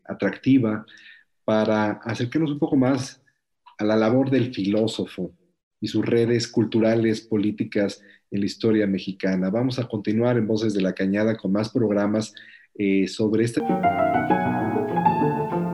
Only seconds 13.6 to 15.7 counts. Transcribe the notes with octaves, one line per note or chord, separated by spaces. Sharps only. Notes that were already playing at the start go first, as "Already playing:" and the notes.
Already playing: A#3 G5
F#3
F#2 F5
D#3 E5
B1 F#5
F#3 G#5
B1
A2
G#3
F3
G#5
D#2 A5
D3
A3
F3